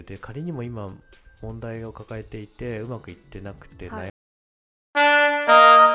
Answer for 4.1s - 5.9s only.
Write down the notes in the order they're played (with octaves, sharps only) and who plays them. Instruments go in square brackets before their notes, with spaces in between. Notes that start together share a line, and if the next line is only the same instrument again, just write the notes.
[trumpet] D4
[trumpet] A#3 [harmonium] D#5